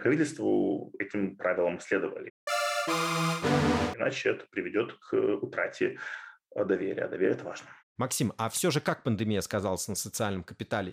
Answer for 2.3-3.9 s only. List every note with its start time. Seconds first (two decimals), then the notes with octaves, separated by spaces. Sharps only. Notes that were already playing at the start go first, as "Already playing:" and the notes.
2.47 D5 F5 E6 F6
2.87 E3 C6 D6 D#6 F6
3.42 E2 G2 D3 A#3 B3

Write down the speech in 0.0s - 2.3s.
к правительству, этим правилам следовали.